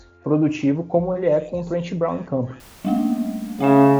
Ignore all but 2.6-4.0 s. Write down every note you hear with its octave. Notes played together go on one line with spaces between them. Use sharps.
G3 A3 A#3
C#3 A3 E5 E7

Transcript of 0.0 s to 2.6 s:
produtivo como ele é com o Trent Brown em campo.